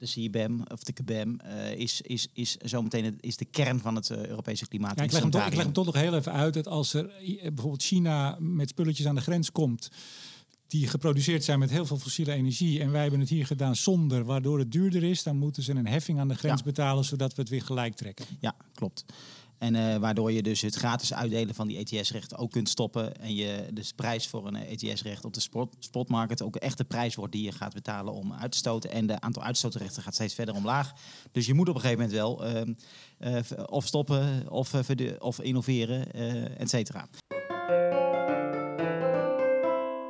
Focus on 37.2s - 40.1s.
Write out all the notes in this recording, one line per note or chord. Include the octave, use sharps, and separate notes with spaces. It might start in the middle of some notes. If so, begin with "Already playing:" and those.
C#5
F4
F3
C#4
F5
D3
A4
E3
C4
D4
C5
E4